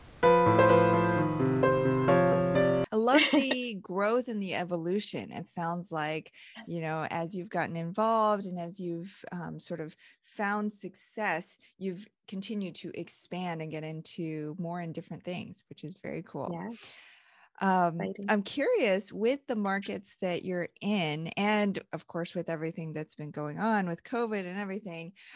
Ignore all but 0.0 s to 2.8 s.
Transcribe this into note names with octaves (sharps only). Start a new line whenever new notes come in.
F3 B4
A2
C5
F3 B4
F3
D#3
C3
C3 C5
C3
F3 C#5
F3
C3 D5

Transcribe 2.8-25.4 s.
I love the growth and the evolution. It sounds like, you know, as you've gotten involved and as you've um, sort of found success, you've continued to expand and get into more and different things, which is very cool. Yeah. Um, I'm curious with the markets that you're in, and of course, with everything that's been going on with COVID and everything,